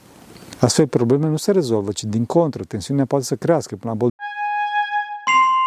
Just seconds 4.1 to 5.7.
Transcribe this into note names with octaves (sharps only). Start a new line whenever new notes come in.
G#5
C6 C7 F7